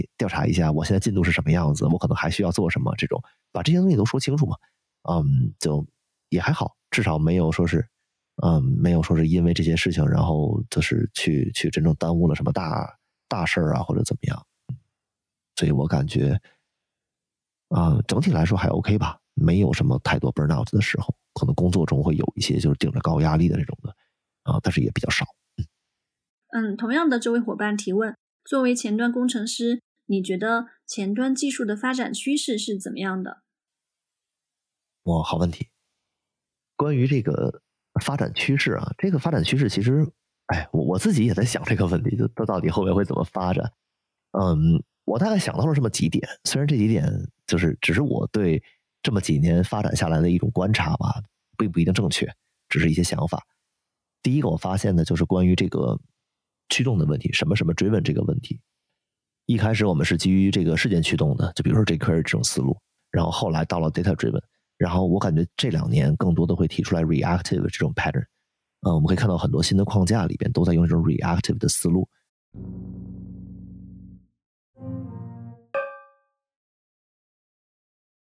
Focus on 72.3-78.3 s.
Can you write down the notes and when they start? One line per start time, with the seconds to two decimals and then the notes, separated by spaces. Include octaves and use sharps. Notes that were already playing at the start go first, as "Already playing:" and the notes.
72.54 A#1 F#2
74.77 G2 A#2 F3 C4
75.08 A#2 A#3
75.74 C#5 G#5 D6 G6 D#7